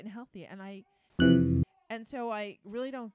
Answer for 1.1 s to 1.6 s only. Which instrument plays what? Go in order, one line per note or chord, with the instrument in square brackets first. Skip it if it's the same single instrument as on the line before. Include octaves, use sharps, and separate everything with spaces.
[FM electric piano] F2 C3 E3 F#6